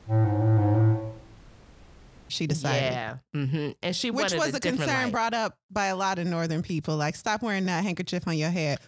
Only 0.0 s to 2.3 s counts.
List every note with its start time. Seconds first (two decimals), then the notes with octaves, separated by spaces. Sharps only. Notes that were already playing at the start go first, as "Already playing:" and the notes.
0.08 A2
0.25 G#2
0.41 A2
0.57 G#2
0.74 A2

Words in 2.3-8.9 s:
She decided, yeah, mm-hmm. and she which was a, a concern life. brought up by a lot of northern people. Like, stop wearing that handkerchief on your head.